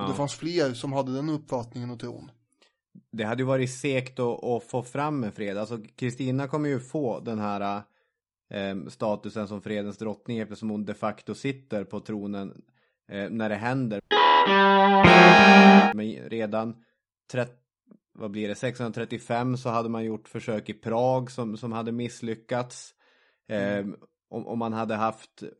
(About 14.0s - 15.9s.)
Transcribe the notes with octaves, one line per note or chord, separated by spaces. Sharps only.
G#4 B4
G3
F3 F#3 G#3 E4 A#4 G5 G#5
G3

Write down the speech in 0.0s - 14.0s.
Och det fanns fler som hade den uppfattningen och tron. Det hade ju varit segt att, att få fram en fred. Alltså Kristina kommer ju få den här eh, statusen som fredens drottning eftersom hon de facto sitter på tronen eh, när det händer.